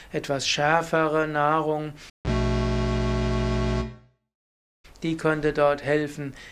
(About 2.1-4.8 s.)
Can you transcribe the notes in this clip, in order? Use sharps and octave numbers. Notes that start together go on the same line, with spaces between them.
A#1 B2 A3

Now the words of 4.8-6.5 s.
die könnte dort helfen